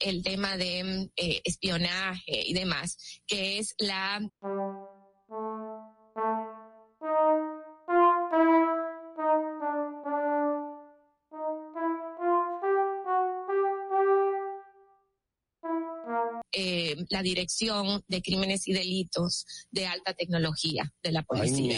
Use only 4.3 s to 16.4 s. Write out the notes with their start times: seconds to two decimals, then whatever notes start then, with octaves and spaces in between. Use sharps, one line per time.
4.44 G3
5.31 A3
6.17 A3
7.03 D#4
7.89 F4
8.32 E4
9.18 D#4
9.61 D4
10.05 D4
11.33 D#4
11.76 E4
12.19 F4
12.63 G4
13.06 F#4
13.49 G4
13.91 G4
15.64 E4
16.07 A#3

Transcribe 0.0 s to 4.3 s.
el tema de eh, espionaje y demás, que es la